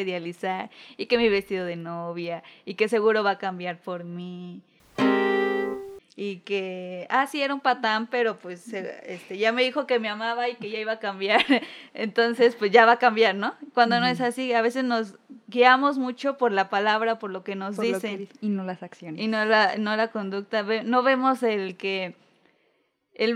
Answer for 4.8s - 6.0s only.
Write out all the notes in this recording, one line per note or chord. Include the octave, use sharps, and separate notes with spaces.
G#3 C4 G4 A#4